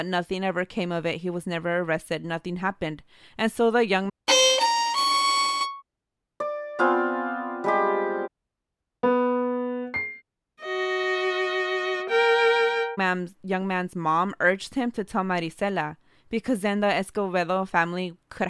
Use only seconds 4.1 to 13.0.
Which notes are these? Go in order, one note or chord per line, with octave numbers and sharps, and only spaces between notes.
C5
A#5
C#6
D5
B3 C4 F4 G#5
G3 G#3 G4
B3
C7
F#4 D#5
A#4 G5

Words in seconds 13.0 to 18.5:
man's young man's mom urged him to tell Marisela because then the Escobedo family could